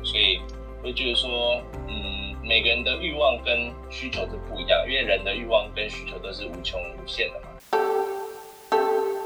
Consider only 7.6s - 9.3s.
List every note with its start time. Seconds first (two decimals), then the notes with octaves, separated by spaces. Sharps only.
7.73 G4 A4
8.72 G4 A4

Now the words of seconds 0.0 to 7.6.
所以我就觉得说，嗯，每个人的欲望跟需求是不一样，因为人的欲望跟需求都是无穷无限的嘛。